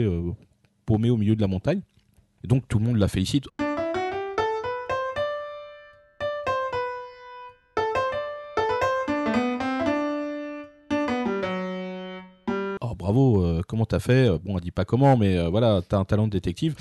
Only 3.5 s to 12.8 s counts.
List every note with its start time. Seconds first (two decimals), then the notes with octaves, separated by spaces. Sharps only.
3.59 D4
3.77 E4
3.94 F#4
4.12 G4
4.38 A4
4.64 B4
4.89 C5
5.16 D5
6.20 D5
6.47 C5
6.73 B4
7.77 A4
7.95 C5
8.12 D5
8.57 A4
8.69 B4
8.81 C5
9.08 D4
9.26 A3
9.34 B3
9.60 C4
9.80 E4
9.86 D4
10.91 D4
11.08 B3
11.25 G3
11.43 F#3
12.47 G3